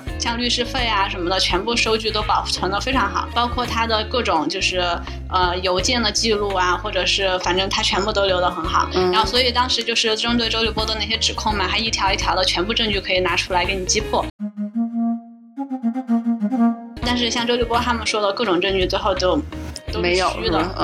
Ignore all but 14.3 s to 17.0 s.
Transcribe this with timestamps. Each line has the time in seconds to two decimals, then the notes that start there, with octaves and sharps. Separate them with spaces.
14.39 G#3
14.56 G#3
14.73 A#3
14.90 A#3
15.56 C#4
15.69 C4
15.82 A#3
15.93 C4
16.07 A#3
16.24 A#3
16.40 G#3
16.50 C4
16.57 A#3